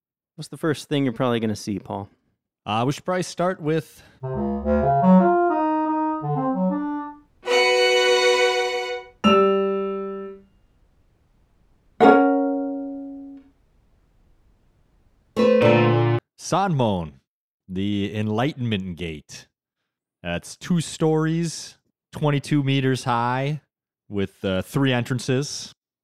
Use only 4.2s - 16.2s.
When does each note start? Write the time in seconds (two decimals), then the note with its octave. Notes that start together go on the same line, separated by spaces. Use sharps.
4.23 C3
4.35 C#2
4.62 D2
4.82 C#3
5.02 F#3
5.20 F4
5.50 D#4
5.87 D#4
6.23 D3
6.36 C4
6.54 F#3
6.71 D4
7.44 F#4 B4 F#5
9.24 G3 E6 F7
12.00 C#4 G#4 A#4 F#5
15.36 A3 C4 B4
15.62 A#2 D3 A4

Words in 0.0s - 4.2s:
What's the first thing you're probably going to see, Paul? Uh, we should probably start with